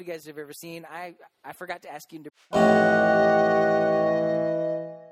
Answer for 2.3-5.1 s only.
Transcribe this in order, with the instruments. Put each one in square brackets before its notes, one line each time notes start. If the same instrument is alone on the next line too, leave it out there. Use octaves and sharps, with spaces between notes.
[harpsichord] F2 A2 C#4 [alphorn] E3 [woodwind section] G4 C#5 F#5 [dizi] D#5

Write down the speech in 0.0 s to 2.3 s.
you guys have ever seen i i forgot to ask you to